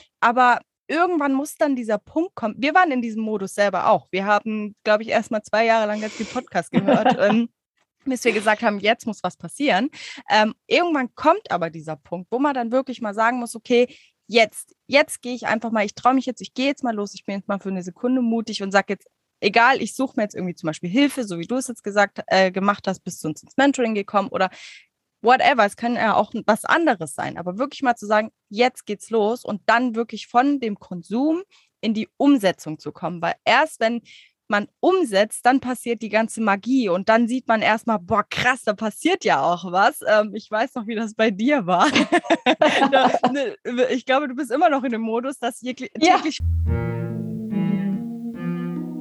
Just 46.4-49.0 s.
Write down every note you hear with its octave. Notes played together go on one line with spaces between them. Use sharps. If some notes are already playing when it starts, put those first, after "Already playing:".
Already playing: E2
A#2 E3
A3
E3 G3
A#3
F3 B3
D#4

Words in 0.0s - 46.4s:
aber irgendwann muss dann dieser Punkt kommen. Wir waren in diesem Modus selber auch. Wir haben, glaube ich, erst mal zwei Jahre lang ganz viel Podcast gehört. ähm, bis wir gesagt haben, jetzt muss was passieren. Ähm, irgendwann kommt aber dieser Punkt, wo man dann wirklich mal sagen muss, okay, jetzt, jetzt gehe ich einfach mal, ich traue mich jetzt, ich gehe jetzt mal los, ich bin jetzt mal für eine Sekunde mutig und sage jetzt, egal, ich suche mir jetzt irgendwie zum Beispiel Hilfe, so wie du es jetzt gesagt, äh, gemacht hast, bist du uns ins Mentoring gekommen oder whatever, es kann ja auch was anderes sein, aber wirklich mal zu sagen, jetzt geht's los und dann wirklich von dem Konsum in die Umsetzung zu kommen, weil erst wenn man umsetzt, dann passiert die ganze Magie und dann sieht man erstmal, boah, krass, da passiert ja auch was. Ähm, ich weiß noch, wie das bei dir war. Ne, ich glaube, du bist immer noch in dem Modus, dass täglich ja.